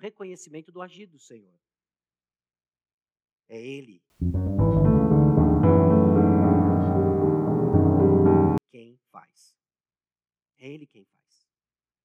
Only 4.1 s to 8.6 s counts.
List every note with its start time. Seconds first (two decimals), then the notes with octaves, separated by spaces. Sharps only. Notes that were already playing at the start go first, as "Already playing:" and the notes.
4.21 F2
4.34 F#2
4.46 G2
4.58 G#1 G#2 E3
4.76 G1 G2
4.85 A3
4.93 C#2 C#3
5.10 D2 G#2 D3
5.37 A#1 D#2 D#3
5.63 F#2 E3 F#3
5.90 A3
6.15 G#2
6.42 A#1
6.68 D#3
6.94 G3
7.21 D#2
7.46 E1
7.73 F#2 D#3 F#3
7.99 G3
8.25 D#2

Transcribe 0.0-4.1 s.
reconhecimento do agir do Senhor. É Ele